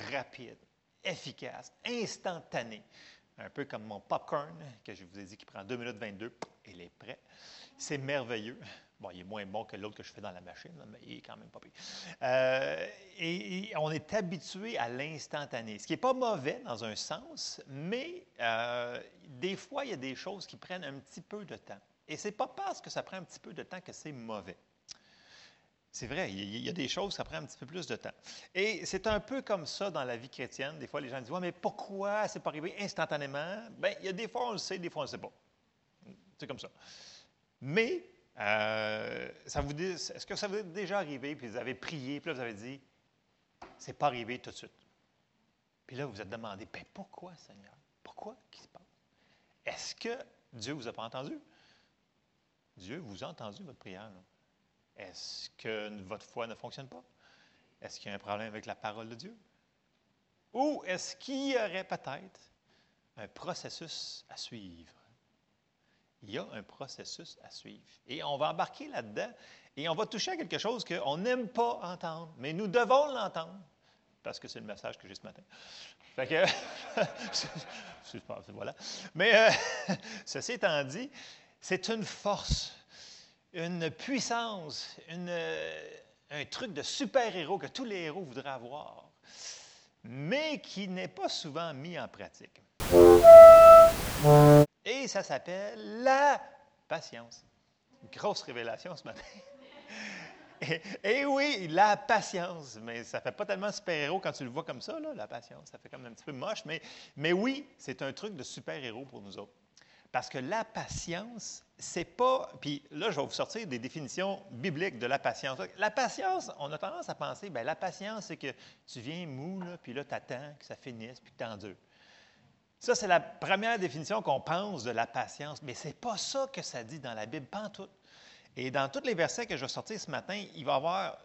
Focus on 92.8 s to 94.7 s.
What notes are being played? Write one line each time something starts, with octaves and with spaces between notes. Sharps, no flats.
F2
E5
D3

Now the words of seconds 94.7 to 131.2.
Et ça s'appelle la patience. Grosse révélation ce matin. Et, oui, la patience. Mais ça fait pas tellement super-héros quand tu le vois comme ça, la patience. Ça fait comme un petit peu moche. Mais, mais oui, c'est un truc de super-héros pour nous autres. Parce que la patience, c'est pas. Puis là, je vais vous sortir des définitions bibliques de la patience. La patience, on a tendance à penser, bien, la patience, c'est que tu viens mou, puis là, tu attends que ça finisse, puis que tu. Ça, c'est la première définition qu'on pense de la patience. Mais ce n'est pas ça que ça dit dans la Bible, pas en tout. Et dans tous les versets que je vais sortir ce matin, il va y avoir,